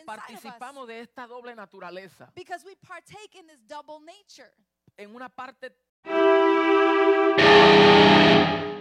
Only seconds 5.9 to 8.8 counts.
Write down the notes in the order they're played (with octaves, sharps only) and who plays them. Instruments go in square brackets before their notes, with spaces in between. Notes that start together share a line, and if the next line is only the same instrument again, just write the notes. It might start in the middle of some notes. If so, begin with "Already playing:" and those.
[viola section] E4 G4
[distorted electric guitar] E2 G2 [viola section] G#4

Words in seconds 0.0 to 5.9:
participamos de esta doble naturaleza. because we partake in this double nature. en una parte